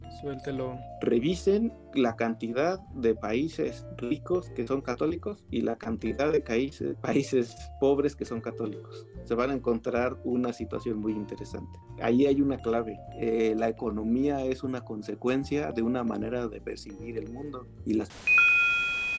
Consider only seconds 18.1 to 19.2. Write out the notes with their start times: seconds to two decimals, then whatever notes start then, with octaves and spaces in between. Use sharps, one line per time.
18.27 D#7
18.38 F6
18.48 F6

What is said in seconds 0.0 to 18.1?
Suéltelo. Revisen la cantidad de países ricos que son católicos y la cantidad de países, países pobres que son católicos. Se van a encontrar una situación muy interesante. Ahí hay una clave. Eh, la economía es una consecuencia de una manera de percibir el mundo y las